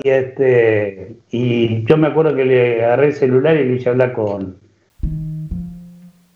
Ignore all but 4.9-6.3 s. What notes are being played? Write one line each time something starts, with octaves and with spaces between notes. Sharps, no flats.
D#3
F3